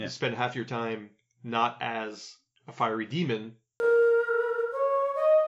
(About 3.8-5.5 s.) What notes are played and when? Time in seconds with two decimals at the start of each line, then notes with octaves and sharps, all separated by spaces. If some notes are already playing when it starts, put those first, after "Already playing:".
Already playing: A#4
4.72 C#5
5.15 D#5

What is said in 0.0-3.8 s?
You spend half your time not as a fiery demon,